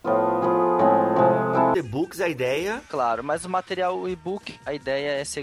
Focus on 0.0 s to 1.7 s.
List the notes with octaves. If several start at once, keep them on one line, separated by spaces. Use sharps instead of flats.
A2 F3 B3 F4
F3 B3 F4 G#4
A2 G#3 C4
C3 F3 G#3
G#3 C4 E4 A4